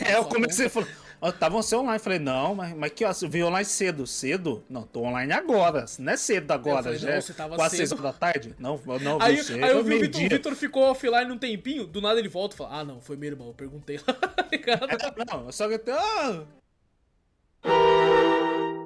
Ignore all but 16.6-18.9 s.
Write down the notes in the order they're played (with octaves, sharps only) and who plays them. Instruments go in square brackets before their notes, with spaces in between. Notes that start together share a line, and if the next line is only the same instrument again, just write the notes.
[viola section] E3 G4 A#4 A#5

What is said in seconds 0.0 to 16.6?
É, eu comecei a falar, ó, tá você online? Falei, não, mas, mas que horas? Você veio online cedo? Cedo? Não, tô online agora. Não é cedo agora, Eu falei, já não, é você tava quase cedo. seis da tarde? Não, eu não, Aí, cedo, aí eu vi o Vitor, o. Vitor ficou offline um tempinho, do nada ele volta e fala, ah não, foi meu irmão, eu perguntei lá, tá? Não, eu só gritei, ah,